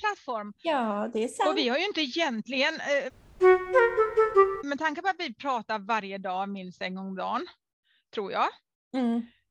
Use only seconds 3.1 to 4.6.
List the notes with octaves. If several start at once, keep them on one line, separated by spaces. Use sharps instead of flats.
F#4
C5
A#4
A4
A4
G4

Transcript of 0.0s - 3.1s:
plattform. Ja, det är sant. Och vi har ju inte egentligen, eh,